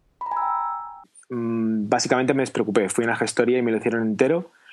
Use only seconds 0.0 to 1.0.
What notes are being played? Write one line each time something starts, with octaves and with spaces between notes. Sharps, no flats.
B5
A#5
G#5
E6
G5